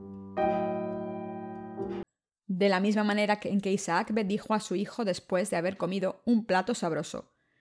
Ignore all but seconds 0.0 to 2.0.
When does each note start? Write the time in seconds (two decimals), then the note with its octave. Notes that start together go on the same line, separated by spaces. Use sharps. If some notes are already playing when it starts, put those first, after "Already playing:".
Already playing: G2
0.37 A2 F#3 D#5 G5
1.77 A#2 G3